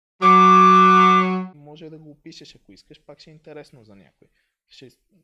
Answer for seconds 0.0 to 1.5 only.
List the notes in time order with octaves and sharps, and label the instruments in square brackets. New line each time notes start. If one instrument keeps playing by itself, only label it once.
[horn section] F#3 [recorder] D6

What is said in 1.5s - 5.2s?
Може да го опишеш ако искаш, пак ще е интересно за някой. Ще,